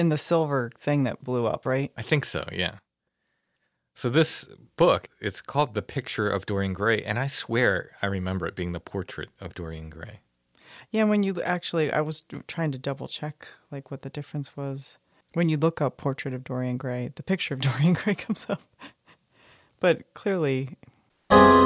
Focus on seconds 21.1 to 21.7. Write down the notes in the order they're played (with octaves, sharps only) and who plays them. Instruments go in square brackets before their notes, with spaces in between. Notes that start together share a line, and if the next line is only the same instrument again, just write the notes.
[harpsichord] F2 C3 G3 B3 G#4 C5